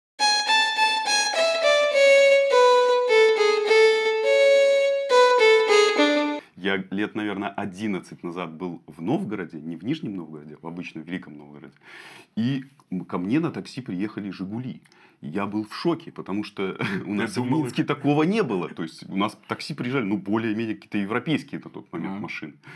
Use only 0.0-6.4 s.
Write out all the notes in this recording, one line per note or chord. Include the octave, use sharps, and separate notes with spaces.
G#5
A5
A5
G#5
E5
D5
C#5
B4
A4
G#4
A4
C#5
B4
A4
G#4
D4